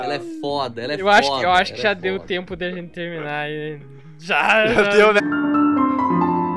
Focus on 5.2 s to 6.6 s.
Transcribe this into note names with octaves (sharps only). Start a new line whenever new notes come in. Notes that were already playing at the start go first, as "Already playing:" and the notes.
Already playing: D3 F3 G6 A6
F6
D4
E6
C4 C6
B5
F3
A5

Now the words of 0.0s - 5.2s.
Ela é foda. Ela é eu acho, foda. que- eu acho que já é deu foda. tempo da gente terminar. e- Já, Já deu, né?